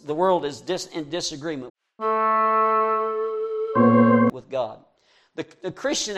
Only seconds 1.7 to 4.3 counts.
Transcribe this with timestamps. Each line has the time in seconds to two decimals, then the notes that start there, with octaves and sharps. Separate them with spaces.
2.01 A3 A4
3.75 A#2 B3 C5 C#5